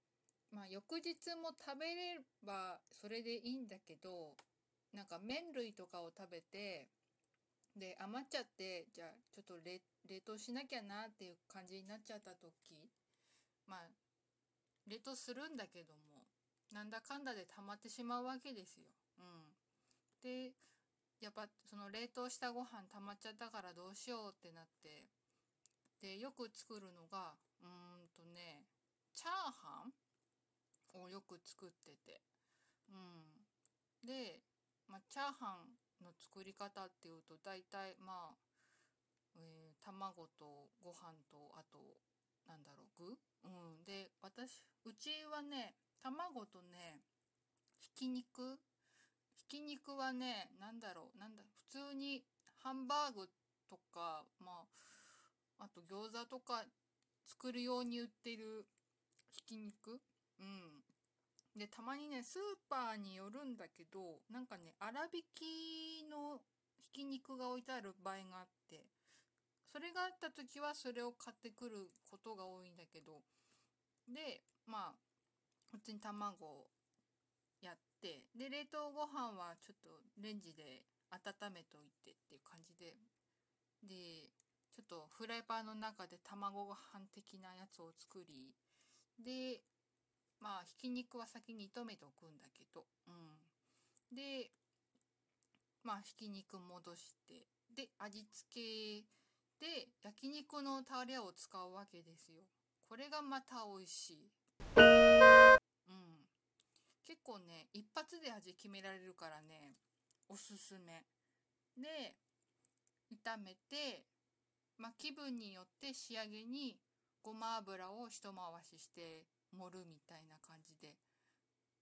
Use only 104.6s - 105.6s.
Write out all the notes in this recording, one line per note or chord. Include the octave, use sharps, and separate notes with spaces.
A#3 D#5 F#6 F7
C5